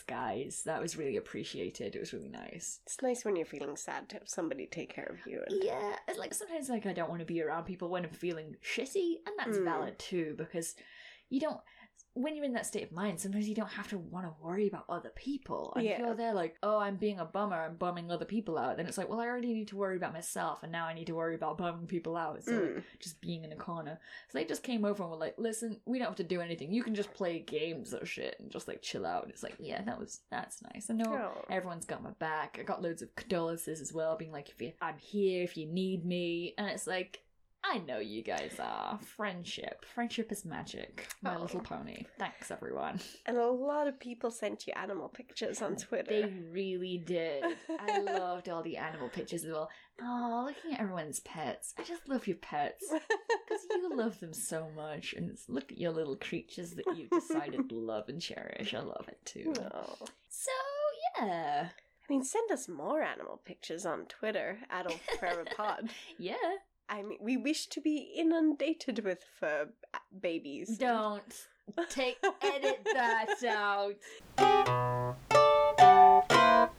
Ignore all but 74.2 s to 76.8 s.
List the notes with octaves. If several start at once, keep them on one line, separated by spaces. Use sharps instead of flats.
C4 G4 G#4
B2
A4 D5
G3 F#5 A5
A#3 E4 B4 C5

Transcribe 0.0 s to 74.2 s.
guys. That was really appreciated. It was really nice. it's nice when you're feeling sad to have somebody take care of you. And Yeah, it's like sometimes like I don't want to be around people when I'm feeling shitty, and that's Mm. valid too because you don't. When you're in that state of mind, sometimes you don't have to want to worry about other people. And if you're there like, oh, I'm being a bummer, I'm bumming other people out, then it's like, well, I already need to worry about myself, and now I need to worry about bumming people out. So Mm. like, just being in a corner. So they just came over and were like, listen, we don't have to do anything. You can just play games or shit and just like chill out. And It's like, yeah, that was that's nice. I know Oh. everyone's got my back. I got loads of condolences as well, being like, if you, I'm here if you need me, and it's like. I know you guys are. Friendship. Friendship is magic. My Oh. little pony. Thanks, everyone. And a lot of people sent you animal pictures on Twitter. They really did. I loved all the animal pictures as well. Oh, looking at everyone's pets. I just love your pets. Because you love them so much. And look at your little creatures that you've decided to love and cherish. I love it too. Oh. So, yeah. I mean, send us more animal pictures on Twitter, Awful Forever Pod. Yeah. I mean, we wish to be inundated with fur babies. Don't take edit that out.